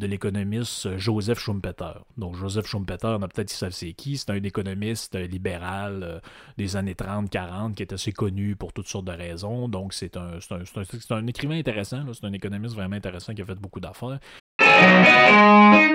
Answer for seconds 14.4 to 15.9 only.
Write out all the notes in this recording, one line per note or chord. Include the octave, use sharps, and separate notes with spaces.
A4 G#5
F#3 D#4
B3 D#5
G#3
D#4